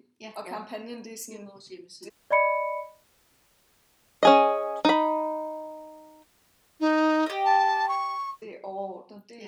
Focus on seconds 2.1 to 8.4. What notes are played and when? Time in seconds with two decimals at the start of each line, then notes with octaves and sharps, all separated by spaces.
2.31 D5 D#5 B5 C#7
4.23 C#4 G#4 D#5
4.85 D#4 B5
6.80 D#4
7.26 G4 D#5
7.45 A5
7.88 C#6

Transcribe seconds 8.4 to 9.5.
det er overordnet, det er Ja.